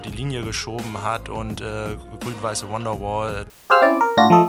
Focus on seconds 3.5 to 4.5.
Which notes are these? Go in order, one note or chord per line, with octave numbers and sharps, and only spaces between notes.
G4 G#4 C5 F5 E6 F6
C4 C#4 E4 D5
A#4
A2 D4 F4 F#4 A#6
F3 A3 A4 D#5